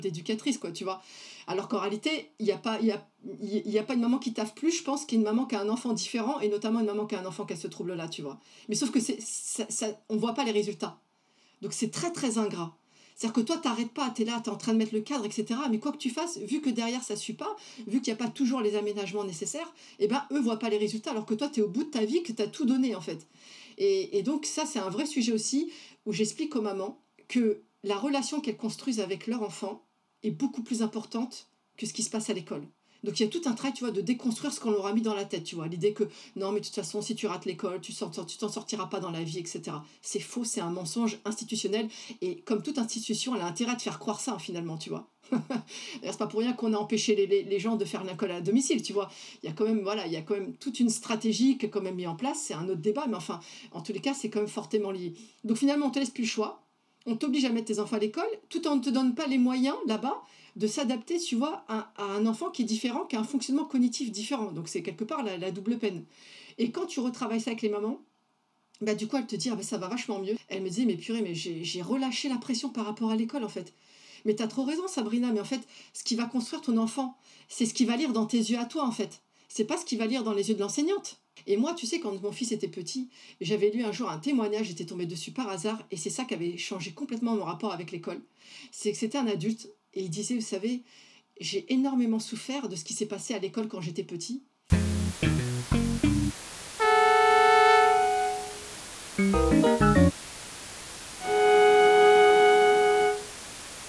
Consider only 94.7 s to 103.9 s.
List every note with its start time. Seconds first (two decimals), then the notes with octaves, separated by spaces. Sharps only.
94.71 F2 F3 G#3
95.22 D#2 A2 D#3
95.38 B2
95.71 F#1 A#3
96.03 C2 G#2 D4
96.81 G#4 A4 F#5
99.18 G3 C#7
99.33 C2 E4 A#4 B4 G5 D#6
99.51 E3 A3 C#4 D#4
99.63 A#3 G4 A#4 D#5
99.80 A1 D3 G#3 G#5 E6 F#6
99.95 F2 F3 C#4 D4 C#5 A#6
101.25 G#4 F#5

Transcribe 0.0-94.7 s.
d'éducatrice, quoi, tu vois. Alors qu'en réalité, il n'y a, pas, y a, y a pas une maman qui taffe plus, je pense, qu'une maman qui a un enfant différent, et notamment une maman qui a un enfant qui a ce trouble-là, tu vois. Mais sauf que c'est, ça, on ne voit pas les résultats. Donc c'est très, très ingrat. C'est-à-dire que toi, tu n'arrêtes pas, tu es là, tu es en train de mettre le cadre, etc. Mais quoi que tu fasses, vu que derrière, ça ne suit pas, vu qu'il n'y a pas toujours les aménagements nécessaires, eh ben, eux voient pas les résultats, alors que toi, tu es au bout de ta vie, que tu as tout donné, en fait. Et donc, ça, c'est un vrai sujet aussi, où j'explique aux mamans que la relation qu'elles construisent avec leur enfant est beaucoup plus importante que ce qui se passe à l'école. Donc il y a tout un travail, tu vois, de déconstruire ce qu'on leur a mis dans la tête, tu vois. L'idée que non, mais de toute façon, si tu rates l'école, tu t'en sortiras pas dans la vie, etc. C'est faux, c'est un mensonge institutionnel. Et comme toute institution, elle a intérêt à te faire croire ça, finalement, tu vois. c'est pas pour rien qu'on a empêché les, les, gens de faire l'école à domicile, tu vois. Il y a quand même, voilà, il y a quand même toute une stratégie qui est quand même mise en place. C'est un autre débat, mais enfin, en tous les cas, c'est quand même fortement lié. Donc finalement, on te laisse plus le choix. On t'oblige à mettre tes enfants à l'école, tout en ne te donne pas les moyens là-bas de s'adapter, tu vois, à, un enfant qui est différent, qui a un fonctionnement cognitif différent. Donc c'est quelque part la, double peine. Et quand tu retravailles ça avec les mamans, bah du coup elle te dit ah bah, ça va vachement mieux. Elle me disait mais purée mais j'ai relâché la pression par rapport à l'école en fait. Mais t'as trop raison Sabrina, mais en fait ce qui va construire ton enfant, c'est ce qu'il va lire dans tes yeux à toi en fait. C'est pas ce qu'il va lire dans les yeux de l'enseignante. Et moi, tu sais, quand mon fils était petit, j'avais lu un jour un témoignage, j'étais tombée dessus par hasard, et c'est ça qui avait changé complètement mon rapport avec l'école. C'est que c'était un adulte et il disait, vous savez, j'ai énormément souffert de ce qui s'est passé à l'école quand j'étais petit,